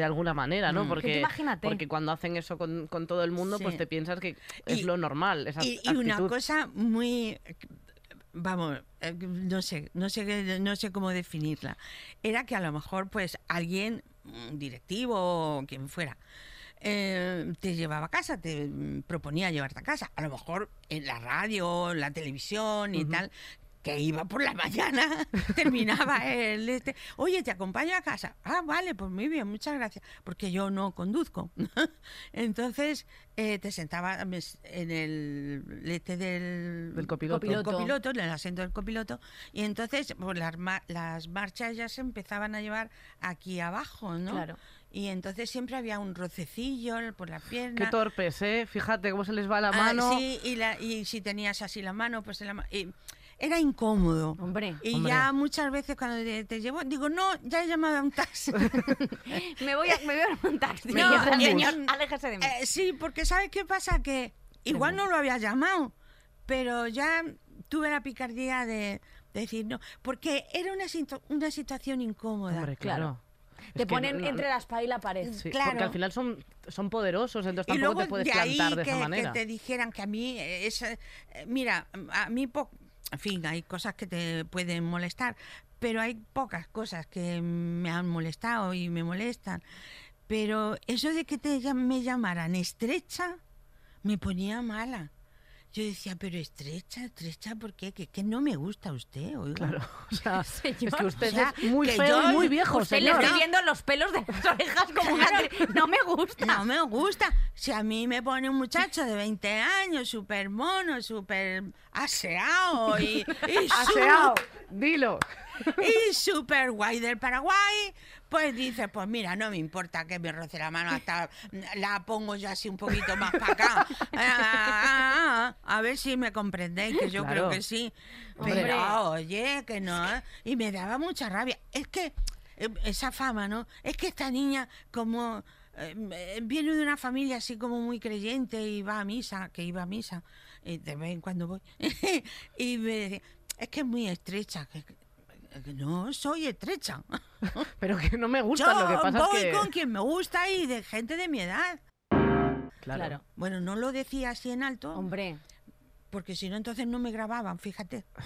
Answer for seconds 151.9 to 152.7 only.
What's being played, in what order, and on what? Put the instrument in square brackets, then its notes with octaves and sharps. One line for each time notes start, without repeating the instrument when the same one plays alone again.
[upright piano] C#2 C3 D#3 A#3 C#4